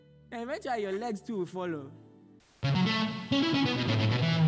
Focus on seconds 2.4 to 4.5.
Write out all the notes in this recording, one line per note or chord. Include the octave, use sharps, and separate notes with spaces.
C#3
F#3
A3
C#4
E4
C#4
B3
B2
A2
A2
B2
E3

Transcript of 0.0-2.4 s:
And eventually your legs too will follow.